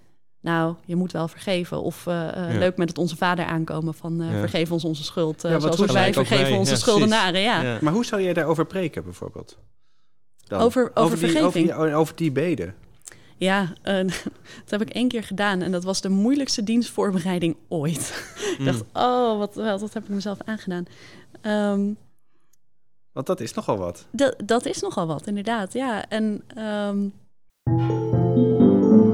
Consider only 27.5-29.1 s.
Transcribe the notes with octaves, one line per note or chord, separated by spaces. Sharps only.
B2 E3
A4
B2 F3
B3
F3
G2 G3 B3
A4
A2 A3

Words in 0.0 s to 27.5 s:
Nou, je moet wel vergeven. Of eh, eh, Ja. leuk met het onze vader aankomen van eh, Ja. vergeef ons onze schuld. eh, Ja, wat zoals wij vergeven onze Ja, schuldenaren. Ja. Ja. Maar hoe zou jij daarover preken, bijvoorbeeld? Dan? Over- over die, vergeving? Over die, over die beden. Ja, eh, dat heb ik één keer gedaan. En dat was de moeilijkste dienstvoorbereiding ooit. ik dacht, oh, wat, wat, wat heb ik mezelf aangedaan. Ehm, Want dat is nogal wat. dat, dat is nogal wat, inderdaad. Ja, en ehm,